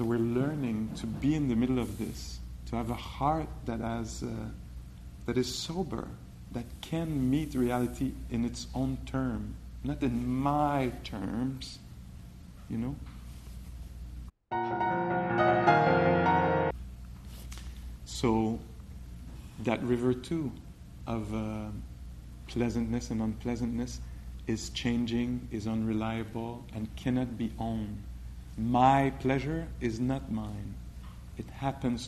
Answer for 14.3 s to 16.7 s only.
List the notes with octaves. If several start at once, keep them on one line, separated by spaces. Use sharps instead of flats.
A#2 F#5 A#5
C2
F#5 A#5
F3
C2
A#2
D#5 F#5
C2
D#3 F5 G#5
F2
F2
D#3 F#5 A#5
D#3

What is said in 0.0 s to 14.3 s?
we're learning to be in the middle of this, to have a heart that has, uh, that is sober, that can meet reality in its own term, not in my terms, you know.